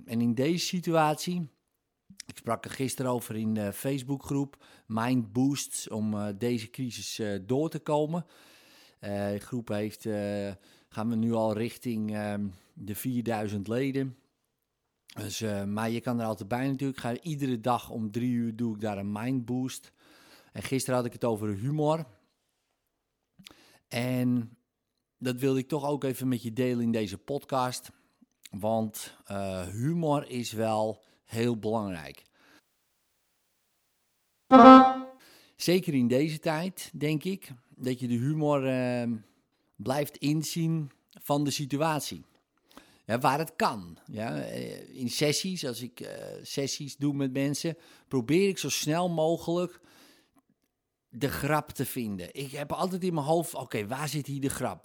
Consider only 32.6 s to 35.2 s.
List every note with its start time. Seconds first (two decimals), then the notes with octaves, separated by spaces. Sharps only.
34.52 C4
34.57 A#3
34.63 C4